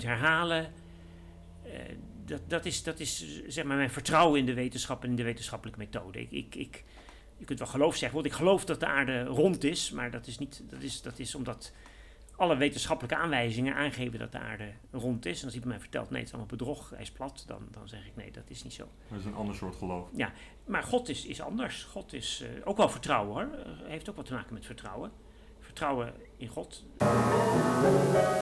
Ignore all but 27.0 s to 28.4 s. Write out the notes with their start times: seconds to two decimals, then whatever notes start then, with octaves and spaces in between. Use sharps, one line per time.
27.01 A#1 E2 G2 A#2
27.32 F3 A3 A#5 A6
27.53 A#1 B2 E3
27.81 C#3 F3 F#3 A3 C#4 G4
28.14 C#5 D#5 F#5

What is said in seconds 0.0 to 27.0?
herhalen. dat, dat, is, dat is zeg maar mijn vertrouwen in de wetenschap en in de wetenschappelijke methode. Ik, ik, ik, je kunt wel geloof zeggen, want ik geloof dat de aarde rond is, maar dat is, niet, dat is, dat is omdat alle wetenschappelijke aanwijzingen aangeven dat de aarde rond is. En als iemand mij vertelt, nee, het is allemaal bedrog, hij is plat, dan, dan zeg ik nee, dat is niet zo. Dat is een ander soort geloof. Ja, maar God is, is anders. God is uh, ook wel vertrouwen hoor. Uh, heeft ook wat te maken met vertrouwen. Vertrouwen in God,